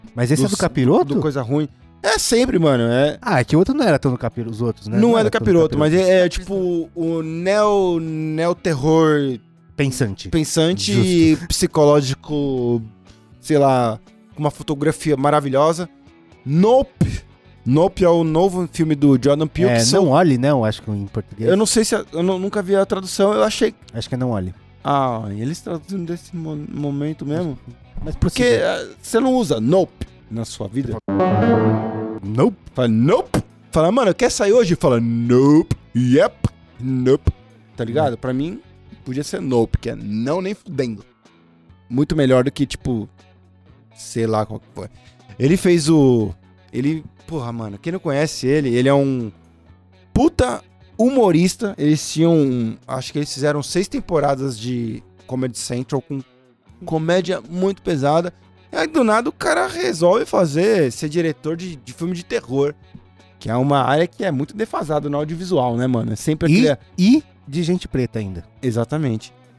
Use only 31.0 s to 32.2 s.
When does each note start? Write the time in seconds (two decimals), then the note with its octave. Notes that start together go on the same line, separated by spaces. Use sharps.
31.08 G2
31.19 F#3
31.31 G#2
31.42 A#3
31.53 A2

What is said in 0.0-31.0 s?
Mas esse é do do capiroto? do coisa ruim. É sempre, mano. É, Ah, é que o outro não era tão do capiroto, os outros, né? não, é era do capiroto, mas é, é tipo o neo, neo terror Pensante. pensante e psicológico, sei lá, com uma fotografia maravilhosa. Nope. Nope é o novo filme do Jordan Peele. É, que são- não olhe, não, acho que em português. Eu não sei se. a- Eu nu- nunca vi a tradução, eu achei. Acho que é não olhe. Ah, eles traduzindo desse mo- momento mesmo. Mas Porque eh, você não usa nope na sua vida.